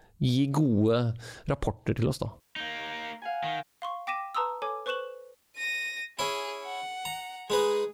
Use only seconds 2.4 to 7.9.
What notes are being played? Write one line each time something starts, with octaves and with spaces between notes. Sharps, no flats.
A#3 D#4
F5 F#5 G#5
D#3
F5 C6 C#6
G5 D6 A#6 B6 D#7 E7
B4 A5 A#5 C6 D#6 E6
A4 C#5 G#5 D6
B4 C5 C#6 F#6 E7 F#7
A#6 D#7
C#4 E4 G#4
F#5
A#5
G#3 D#4 G#4 B4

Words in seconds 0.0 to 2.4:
gi gode rapporter til oss, da?